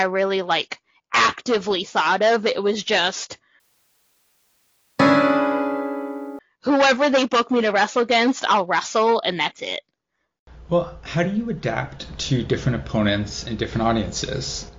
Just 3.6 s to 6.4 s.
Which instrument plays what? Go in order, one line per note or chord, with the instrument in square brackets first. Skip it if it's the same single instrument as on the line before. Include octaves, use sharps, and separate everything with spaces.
[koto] C#4 D4 E4 G#4 B4